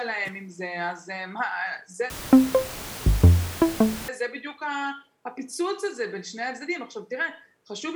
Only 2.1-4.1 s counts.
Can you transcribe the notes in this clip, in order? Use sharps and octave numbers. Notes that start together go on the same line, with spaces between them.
C4
C5
G#1
F2
E4
A3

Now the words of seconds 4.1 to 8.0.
זה בדיוק הפיצוץ הזה בין שני הצדדים. עכשיו תראה, חשוב